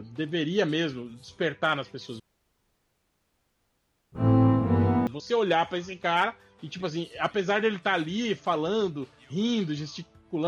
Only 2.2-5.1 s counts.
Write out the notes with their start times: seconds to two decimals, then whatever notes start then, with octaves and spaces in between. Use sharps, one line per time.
4.14 G#1 A2 E3 C4
4.61 G2 E3 A#3 B3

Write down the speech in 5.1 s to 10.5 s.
Você olhar para esse cara e, tipo assim, apesar dele estar tá ali falando, rindo, gesticulando